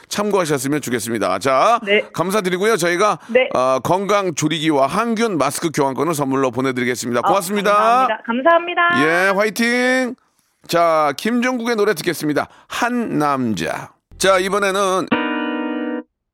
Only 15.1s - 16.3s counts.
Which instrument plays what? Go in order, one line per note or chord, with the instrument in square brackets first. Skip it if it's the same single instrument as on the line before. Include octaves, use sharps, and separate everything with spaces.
[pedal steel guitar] B3 D4 D#4 A#4 B4